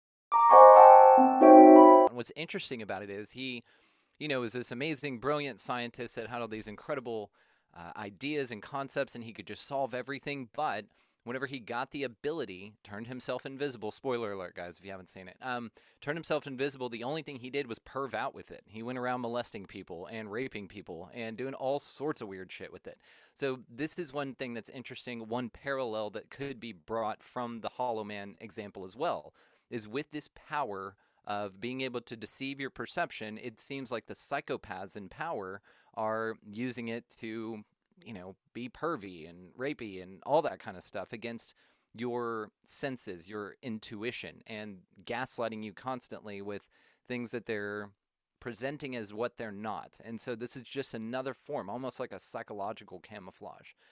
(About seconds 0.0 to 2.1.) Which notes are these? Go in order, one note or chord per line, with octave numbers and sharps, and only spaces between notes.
A#5 D6
C5 D#5 F#5 G#5 C6 C#6
F#5 G5 A5 E6
C4
D#4 F#4 C5 C#5 E5 G5
B5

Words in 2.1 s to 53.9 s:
And what's interesting about it is he, you know, is this amazing, brilliant scientist that had all these incredible uh, ideas and concepts and he could just solve everything. But whenever he got the ability, turned himself invisible. Spoiler alert, guys, if you haven't seen it. Um, turned himself invisible. The only thing he did was perv out with it. He went around molesting people and raping people and doing all sorts of weird shit with it. So this is one thing that's interesting. One parallel that could be brought from the Hollow Man example as well is with this power of being able to deceive your perception. It seems like the psychopaths in power are using it to you know, be pervy and rapey and all that kind of stuff against your senses, your intuition, and gaslighting you constantly with things that they're presenting as what they're not. And so this is just another form, almost like a psychological camouflage.